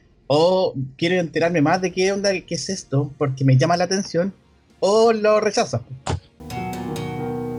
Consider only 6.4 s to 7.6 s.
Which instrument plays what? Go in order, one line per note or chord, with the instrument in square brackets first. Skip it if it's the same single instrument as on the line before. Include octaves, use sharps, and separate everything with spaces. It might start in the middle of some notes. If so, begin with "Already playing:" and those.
Already playing: [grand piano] D#2 D#3 B3
[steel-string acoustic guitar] B2
[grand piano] F#3
[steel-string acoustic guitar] A#2
[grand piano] D#3
[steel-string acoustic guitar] B2
[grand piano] D#3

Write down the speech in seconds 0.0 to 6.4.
O quiero enterarme más de qué onda, qué es esto, porque me llama la atención, o lo rechazas.